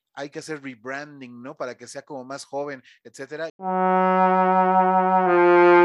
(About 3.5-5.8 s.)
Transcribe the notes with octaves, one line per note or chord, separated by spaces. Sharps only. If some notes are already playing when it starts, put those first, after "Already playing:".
F#3
F3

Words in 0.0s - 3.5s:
hay que hacer rebranding, ¿no? Para que sea como más joven, etcétera.